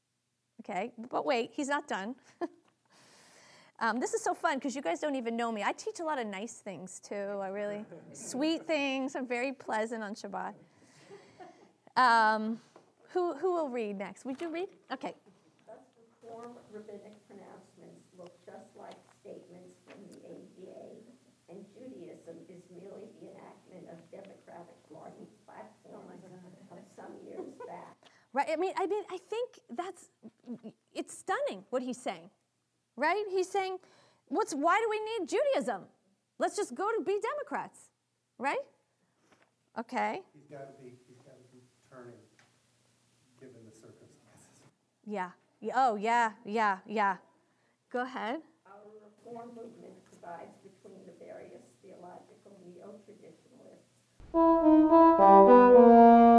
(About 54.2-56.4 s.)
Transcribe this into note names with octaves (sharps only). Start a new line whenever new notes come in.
E4
D#4
E4
G3
B3
A#3